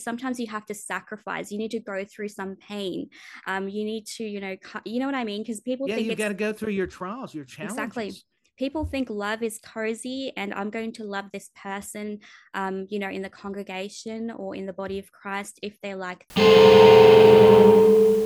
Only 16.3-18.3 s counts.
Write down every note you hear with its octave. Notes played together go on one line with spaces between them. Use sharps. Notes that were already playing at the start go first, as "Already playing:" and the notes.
G3 G#3 A4 C5